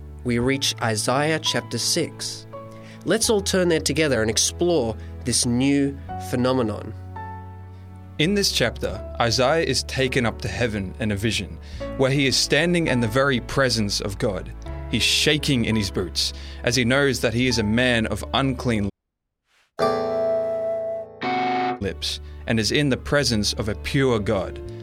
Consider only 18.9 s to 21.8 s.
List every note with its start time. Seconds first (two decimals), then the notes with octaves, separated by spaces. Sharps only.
19.79 E2 A2 E5 D6
21.23 C3 F#4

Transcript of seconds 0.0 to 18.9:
we reach Isaiah chapter 6. Let's all turn there together and explore this new phenomenon. In this chapter, Isaiah is taken up to heaven in a vision, where he is standing in the very presence of God. He's shaking in his boots, as he knows that he is a man of unclean